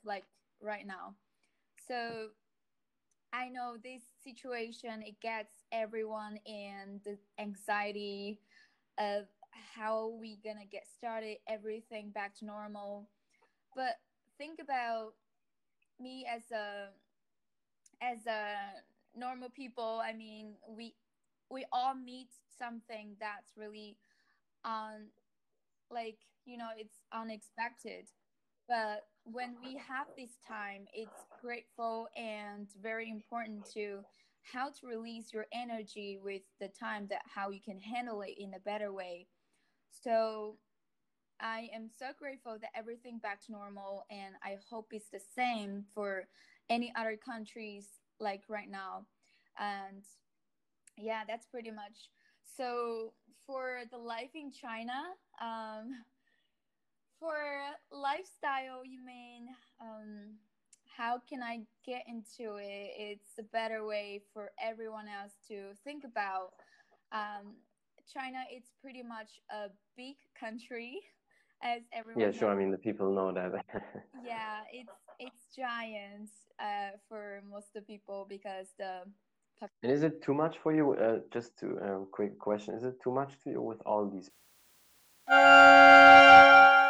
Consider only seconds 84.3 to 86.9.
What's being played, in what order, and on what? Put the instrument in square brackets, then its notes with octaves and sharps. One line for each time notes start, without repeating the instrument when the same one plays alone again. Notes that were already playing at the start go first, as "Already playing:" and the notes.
[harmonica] C#4 F5 G5